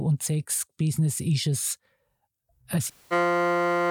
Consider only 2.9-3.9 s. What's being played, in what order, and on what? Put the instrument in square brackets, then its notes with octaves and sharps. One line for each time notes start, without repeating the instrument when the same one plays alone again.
[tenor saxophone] F3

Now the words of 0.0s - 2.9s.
und Sexbusiness ist es, es